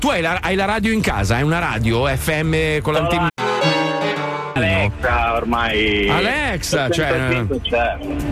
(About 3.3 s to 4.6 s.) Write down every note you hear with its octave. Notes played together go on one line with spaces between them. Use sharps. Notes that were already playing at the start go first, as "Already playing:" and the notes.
B2 G#3
D#3 D4 C#5
G2 G#3 D4
F#2 D3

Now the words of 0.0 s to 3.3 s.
Tu hai la, hai la radio in casa, hai una radio FM con l'antennino?